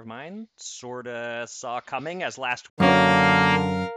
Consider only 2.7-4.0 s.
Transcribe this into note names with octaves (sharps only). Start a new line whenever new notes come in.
F#2 D3 A#3 C#4 A#4 F5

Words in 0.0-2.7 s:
of mine sort of saw coming as last